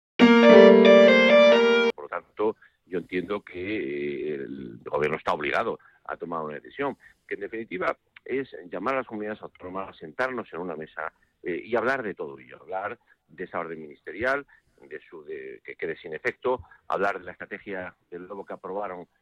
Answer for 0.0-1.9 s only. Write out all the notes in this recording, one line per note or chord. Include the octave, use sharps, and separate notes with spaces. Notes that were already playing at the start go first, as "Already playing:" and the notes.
A#3 A#4
D5
A3
G3
D5
C5
D5
A#4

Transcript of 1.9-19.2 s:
Por lo tanto, yo entiendo que eh, el gobierno está obligado a tomar una decisión, que en definitiva es llamar a las comunidades autónomas, sentarnos en una mesa eh, y hablar de todo ello, hablar de esa orden ministerial, de su de, que quede sin efecto, hablar de la estrategia del lobo que aprobaron